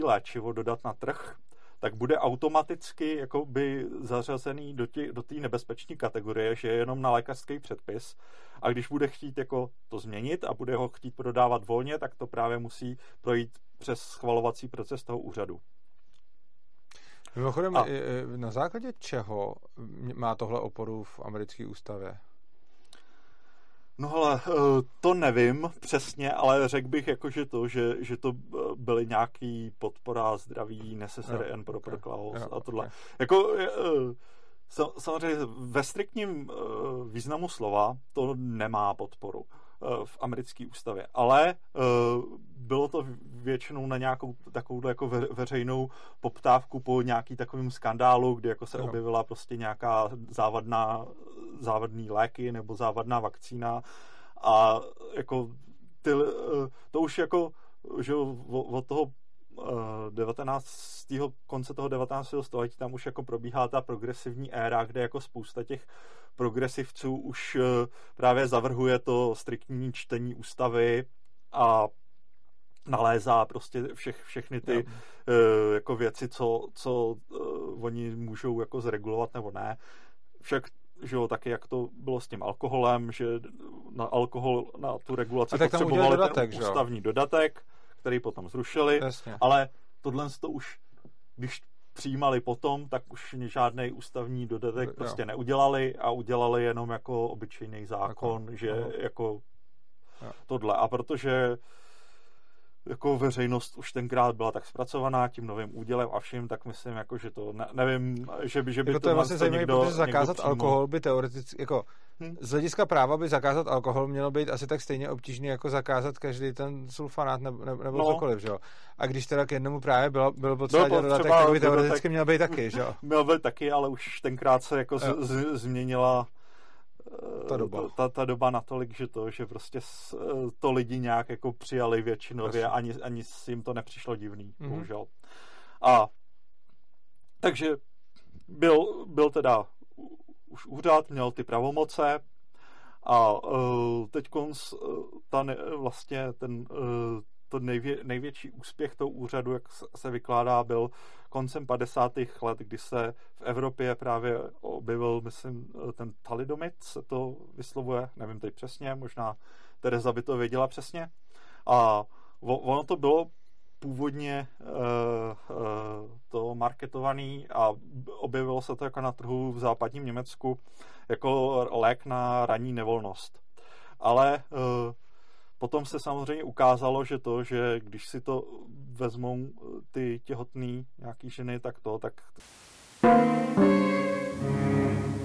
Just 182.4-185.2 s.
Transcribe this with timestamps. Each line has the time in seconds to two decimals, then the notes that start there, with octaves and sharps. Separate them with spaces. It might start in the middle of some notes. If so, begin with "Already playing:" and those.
183.04 D#3 A3 A#3 C4 F4 B4
183.57 C#3 G3 D4 C5 C#5
184.36 D2 G#2 C#3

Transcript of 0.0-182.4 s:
léčivo dodat na trh, tak bude automaticky jakoby zařazený do té do nebezpečné kategorie, že je jenom na lékařský předpis a když bude chtít jako to změnit a bude ho chtít prodávat volně, tak to právě musí projít přes schvalovací proces toho úřadu. Mimochodem, a... na základě čeho má tohle oporu v americké ústavě? No hele, eh, to nevím přesně, ale řekl bych jako, že to, že, že to eh, byly nějaký podpora zdraví, necessary no, and proper okay, clause jo, a tohle. Okay. Jako, eh, samozřejmě ve striktním významu slova to nemá podporu. Eh, v americké ústavě. Ale eh, bylo to většinou na nějakou takovou jako veřejnou poptávku po nějaký takovým skandálu, kdy jako se jo. objevila prostě nějaká závadná, závadný léky nebo závadná vakcína a jako ty, eh, to už jako že od toho 19. konce toho 19. století tam už jako probíhá ta progresivní éra, kde jako spousta těch progresivců už eh, právě zavrhuje to striktní čtení ústavy a nalézá prostě všech, všechny ty no. uh, jako věci, co, co uh, oni můžou jako zregulovat nebo ne. Však že jo, taky jak to bylo s tím alkoholem, že na alkohol, na tu regulaci potřebovali dodatek, ten ústavní dodatek, který potom zrušili, Jasně. ale tohle to už, když přijímali potom, tak už žádný ústavní dodatek jo. prostě neudělali a udělali jenom jako obyčejný zákon, jako, že jo. jako jo. tohle. A protože jako veřejnost už tenkrát byla tak zpracovaná tím novým údělem a vším, tak myslím, jako, že to, ne, nevím, že by, že by jako to, to je vlastně zajímavé, protože zakázat alkohol by teoreticky, jako hmm. z hlediska práva by zakázat alkohol mělo být asi tak stejně obtížný, jako zakázat každý ten sulfanát nebo, nebo, no. cokoliv, že jo. A když teda k jednomu právě bylo, bylo potřeba dodatek, tak by teoreticky měl být taky, že jo. Měl být taky, ale už tenkrát se jako z, z, změnila ta doba. Ta, ta doba natolik, že to, že prostě to lidi nějak jako přijali většinově, ani, ani si jim to nepřišlo divný, mm-hmm. bohužel. A takže byl, byl teda už úřad, měl ty pravomoce a uh, teď ta ne, vlastně ten uh, to nejvě, největší úspěch toho úřadu, jak se vykládá, byl koncem 50. let, kdy se v Evropě právě objevil, myslím, ten talidomid, se to vyslovuje, nevím teď přesně, možná Tereza by to věděla přesně. A ono to bylo původně uh, uh, to marketovaný a objevilo se to jako na trhu v západním Německu jako lék na ranní nevolnost. Ale uh, Potom se samozřejmě ukázalo, že to, že když si to vezmou eh, ty těhotný nějaký ženy, tak to, tak